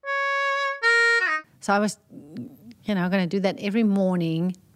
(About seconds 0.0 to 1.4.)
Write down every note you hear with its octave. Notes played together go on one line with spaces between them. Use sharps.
C#5
A#4
F#4
D#4